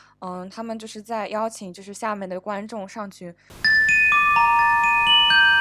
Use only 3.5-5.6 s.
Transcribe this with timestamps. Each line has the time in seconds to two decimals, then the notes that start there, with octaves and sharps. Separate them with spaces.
3.65 A6
3.89 D#7
4.12 D6
4.36 A#5
4.59 A6
4.84 D#7
5.07 F#7
5.30 G6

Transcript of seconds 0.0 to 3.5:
嗯，他们就是在邀请，就是下面的观众上去